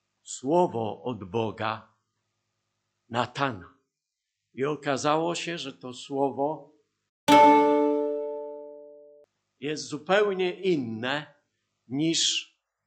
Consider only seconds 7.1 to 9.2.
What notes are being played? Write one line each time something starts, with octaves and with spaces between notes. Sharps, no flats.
D4 A4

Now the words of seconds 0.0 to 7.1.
słowo od Boga Natana. I okazało się, że to słowo